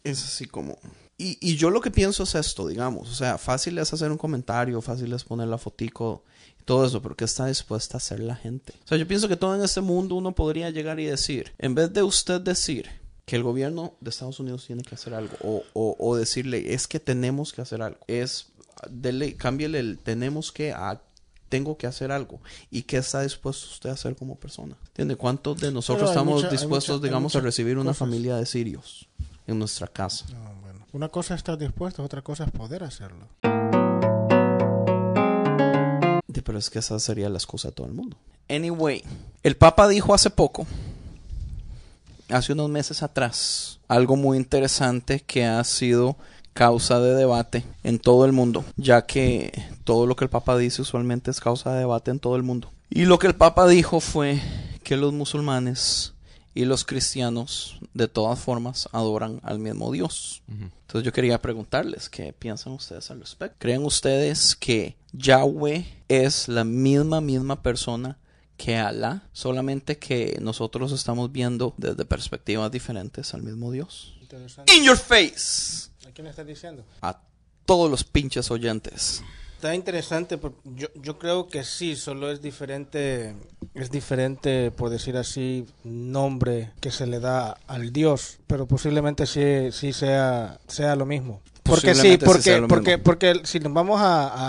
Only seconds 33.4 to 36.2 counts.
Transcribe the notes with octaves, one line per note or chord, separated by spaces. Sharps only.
A2 A#3
F#3 B3
A2
F#3 B3
A2
F#3
G#3 C4
D3
C#4
D3
F3 F4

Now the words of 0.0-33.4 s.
Es así como... Y, y yo lo que pienso es esto, digamos, o sea, fácil es hacer un comentario, fácil es poner la fotico todo eso, pero ¿qué está dispuesta a hacer la gente? O sea, yo pienso que todo en este mundo uno podría llegar y decir, en vez de usted decir que el gobierno de Estados Unidos tiene que hacer algo, o, o, o decirle, es que tenemos que hacer algo, es, dele, cámbiale el tenemos que a tengo que hacer algo. ¿Y qué está dispuesto usted a hacer como persona? ¿Entiende? ¿Cuántos de nosotros estamos mucha- dispuestos, mucha- digamos, a recibir una cosas. familia de sirios en nuestra casa? No, bueno. Una cosa es estar dispuesto, otra cosa es poder hacerlo.